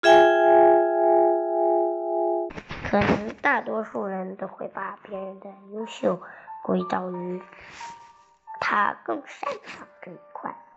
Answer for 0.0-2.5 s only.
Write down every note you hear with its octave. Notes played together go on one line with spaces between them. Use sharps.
F4 G#4 E5 G5 G#5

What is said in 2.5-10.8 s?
可能大多数人都会把别人的优秀归到于他更擅长这一块，